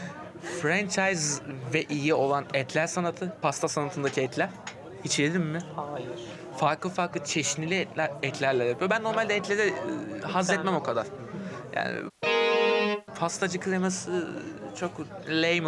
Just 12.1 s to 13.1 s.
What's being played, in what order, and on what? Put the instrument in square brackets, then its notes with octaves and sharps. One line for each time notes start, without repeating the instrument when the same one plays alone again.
[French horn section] B3 F#4 A#4 [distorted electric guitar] G#4 D#5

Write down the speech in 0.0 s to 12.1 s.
Franchise ve iyi olan etler sanatı, pasta sanatındaki etler. Hiç yedin mi? Hayır. Farklı farklı çeşnili etler, etlerle yapıyor. Ben normalde etleri e, haz etmem o kadar. Yani